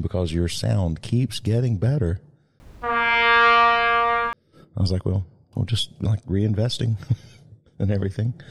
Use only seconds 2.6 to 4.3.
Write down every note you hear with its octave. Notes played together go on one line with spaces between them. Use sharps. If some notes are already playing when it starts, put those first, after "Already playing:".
A#3